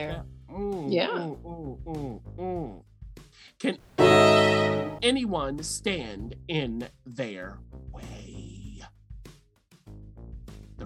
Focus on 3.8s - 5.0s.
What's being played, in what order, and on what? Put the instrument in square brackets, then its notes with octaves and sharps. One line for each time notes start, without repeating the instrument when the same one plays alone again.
[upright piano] G#2 D#4 F#4 [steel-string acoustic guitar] D#3 C#4 A4 [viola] D#5 E5